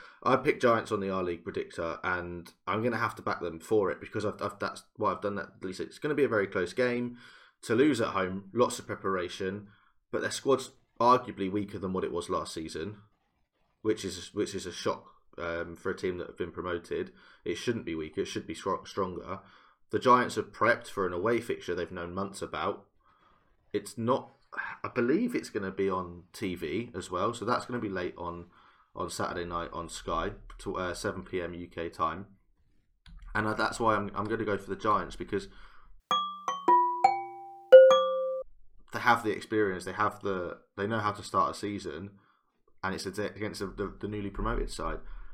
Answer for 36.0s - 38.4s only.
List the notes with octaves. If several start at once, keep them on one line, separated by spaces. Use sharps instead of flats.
D6
C#6
F4
G5
C5
D6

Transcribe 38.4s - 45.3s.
they have the experience, they have the they know how to start a season, and it's against the, the, the newly promoted side.